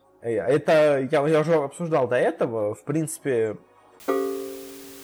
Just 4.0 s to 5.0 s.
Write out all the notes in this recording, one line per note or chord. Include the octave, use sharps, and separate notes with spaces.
C#4 G4 A4 C5 F5 D6